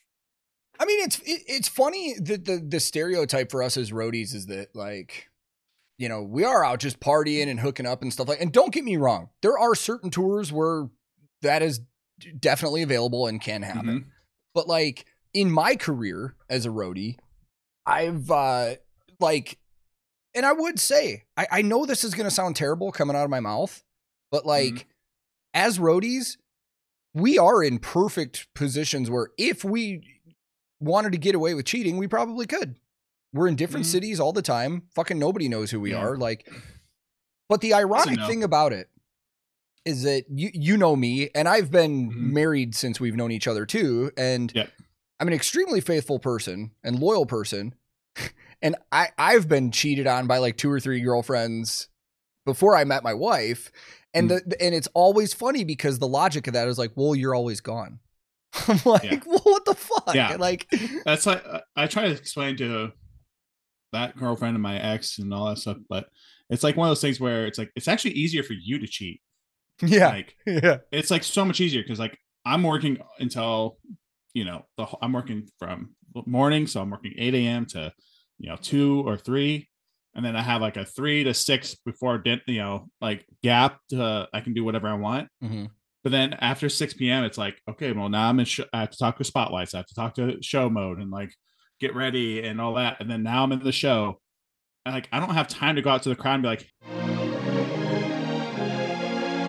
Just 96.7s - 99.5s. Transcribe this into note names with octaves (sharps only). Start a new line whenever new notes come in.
A#2 F3 A#3 D#4 C5
C3 D#3 G3 C#4 A#4 C#5
C3 D#3 G#3 C4 D#4 G#5 C6
D#3 A#3 C#4 G5 A#5
C3 F3 G#3 C4 F5 G#5
F3 A#3 C#4 F5 G#5